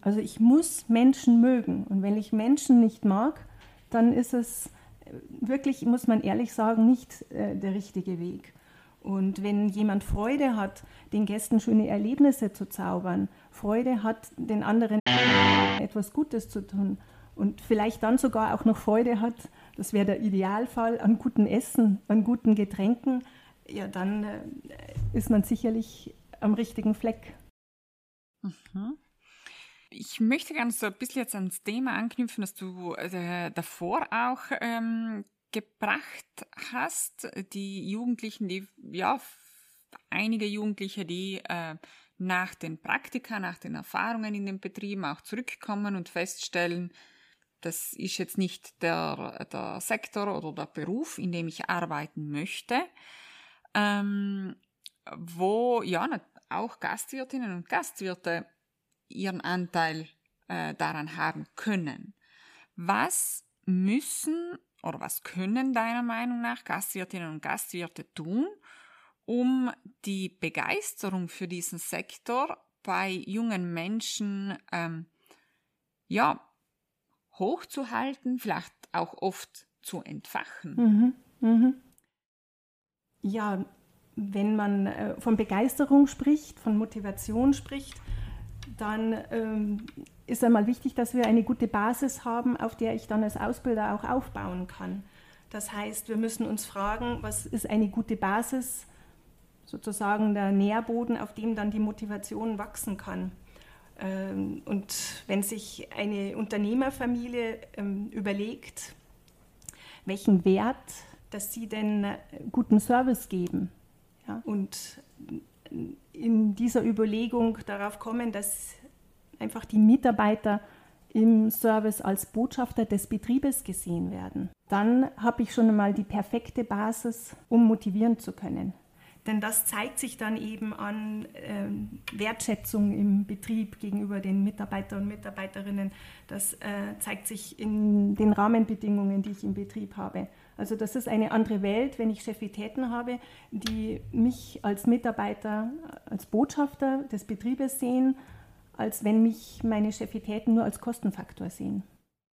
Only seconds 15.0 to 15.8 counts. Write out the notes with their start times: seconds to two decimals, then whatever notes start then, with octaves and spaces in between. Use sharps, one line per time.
15.07 B2
15.17 B3
15.27 G2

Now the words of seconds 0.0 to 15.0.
Also ich muss Menschen mögen. Und wenn ich Menschen nicht mag, dann ist es wirklich, muss man ehrlich sagen, nicht äh, der richtige Weg. Und wenn jemand Freude hat, den Gästen schöne Erlebnisse zu zaubern, Freude hat, den anderen